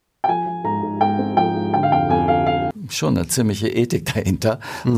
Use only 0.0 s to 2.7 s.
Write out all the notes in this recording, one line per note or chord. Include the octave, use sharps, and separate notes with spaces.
G5
F3 G#5
F3
G#2 A#5
G#2
G#2 G5
C4
F3 G5
G#2
D3 G5
F5
F2 G5
F2 G#5
D3 F5
F5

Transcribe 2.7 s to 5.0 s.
schon eine ziemliche Ethik dahinter. Mhm.